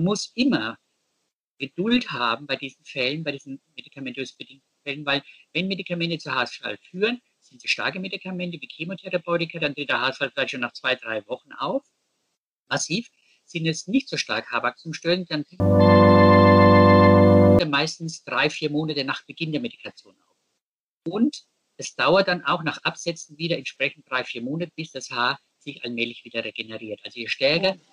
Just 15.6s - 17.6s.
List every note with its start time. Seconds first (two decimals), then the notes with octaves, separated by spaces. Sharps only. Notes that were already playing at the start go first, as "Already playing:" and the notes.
Already playing: G2 F3 B3 D4
15.79 A5 C6
16.07 A5 C6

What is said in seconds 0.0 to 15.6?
muss immer Geduld haben bei diesen Fällen, bei diesen medikamentös bedingten Fällen, weil wenn Medikamente zu Haarausfall führen, sind sie starke Medikamente wie Chemotherapeutika, dann tritt der Haarausfall vielleicht schon nach zwei, drei Wochen auf, massiv. Sind es nicht so stark Haarwachstumsstörend, dann tritt